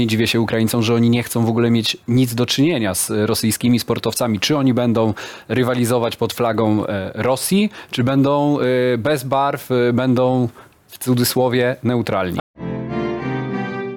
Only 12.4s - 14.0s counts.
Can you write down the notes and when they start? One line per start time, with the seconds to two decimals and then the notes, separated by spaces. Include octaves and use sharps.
12.57 D2 C3 F3 A3 E4
12.88 D2 D3 G3 A#3 F4
13.19 C3 D#3 G#3 B3 G4
13.50 B2 G3 B3 G4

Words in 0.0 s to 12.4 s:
nie dziwię się Ukraińcom, że oni nie chcą w ogóle mieć nic do czynienia z rosyjskimi sportowcami. Czy oni będą rywalizować pod flagą e, Rosji, czy będą e, bez barw, e, będą w cudzysłowie neutralni.